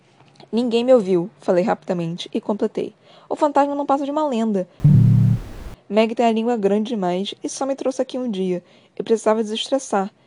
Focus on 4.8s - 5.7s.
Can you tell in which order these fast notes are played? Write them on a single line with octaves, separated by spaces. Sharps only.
D3 F#3 A#2